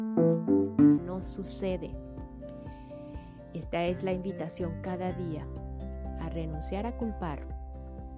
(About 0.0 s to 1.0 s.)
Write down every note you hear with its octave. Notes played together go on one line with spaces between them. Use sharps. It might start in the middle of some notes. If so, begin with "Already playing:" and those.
Already playing: A3
E3
G2
D3